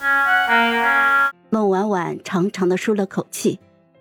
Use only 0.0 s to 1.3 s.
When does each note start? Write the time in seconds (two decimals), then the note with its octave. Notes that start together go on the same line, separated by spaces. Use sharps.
0.02 C#4
0.27 F#5
0.49 A#3
0.81 C#4